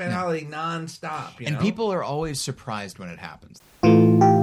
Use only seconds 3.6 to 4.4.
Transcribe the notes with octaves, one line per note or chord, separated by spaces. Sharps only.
A2 E3 A3 F4
G4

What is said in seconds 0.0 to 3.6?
Man Holiday nonstop. You and know? people are always surprised when it happens.